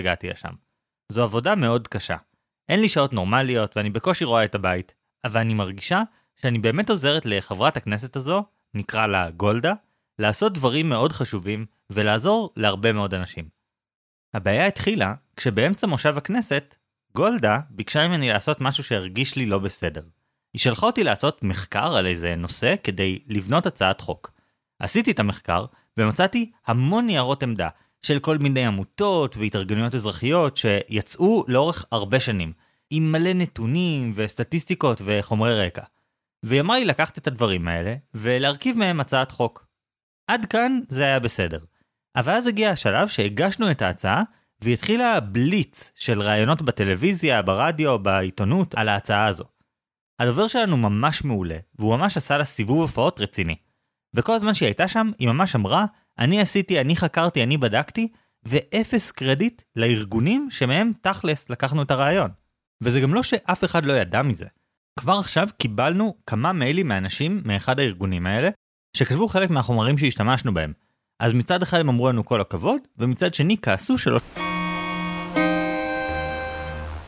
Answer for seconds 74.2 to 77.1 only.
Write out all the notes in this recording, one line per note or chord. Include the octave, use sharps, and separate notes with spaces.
F3 D#4 C#6
D#4 C5 G5
D#2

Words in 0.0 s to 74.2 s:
הגעתי לשם. זו עבודה מאוד קשה. אין לי שעות נורמליות ואני בקושי רואה את הבית, אבל אני מרגישה שאני באמת עוזרת לחברת הכנסת הזו, נקרא לה גולדה, לעשות דברים מאוד חשובים ולעזור להרבה מאוד אנשים. הבעיה התחילה כשבאמצע מושב הכנסת, גולדה ביקשה ממני לעשות משהו שהרגיש לי לא בסדר. היא שלחה אותי לעשות מחקר על איזה נושא כדי לבנות הצעת חוק. עשיתי את המחקר ומצאתי המון ניירות עמדה של כל מיני עמותות והתארגנויות אזרחיות שיצאו לאורך הרבה שנים, עם מלא נתונים וסטטיסטיקות וחומרי רקע. והיא אמרה לי לקחת את הדברים האלה ולהרכיב מהם הצעת חוק. עד כאן זה היה בסדר. אבל אז הגיע השלב שהגשנו את ההצעה והתחילה בליץ של ראיונות בטלוויזיה, ברדיו, בעיתונות על ההצעה הזו. הדובר שלנו ממש מעולה, והוא ממש עשה לה סיבוב הופעות רציני. וכל הזמן שהיא הייתה שם, היא ממש אמרה, אני עשיתי, אני חקרתי, אני בדקתי, ואפס קרדיט לארגונים שמהם תכלס לקחנו את הרעיון. וזה גם לא שאף אחד לא ידע מזה. כבר עכשיו קיבלנו כמה מיילים מאנשים מאחד הארגונים האלה, שכתבו חלק מהחומרים שהשתמשנו בהם. אז מצד אחד הם אמרו לנו כל הכבוד, ומצד שני כעסו שלא